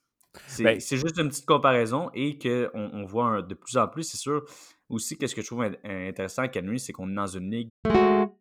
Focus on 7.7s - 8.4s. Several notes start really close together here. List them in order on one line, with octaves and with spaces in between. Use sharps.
A3 G#3 F#4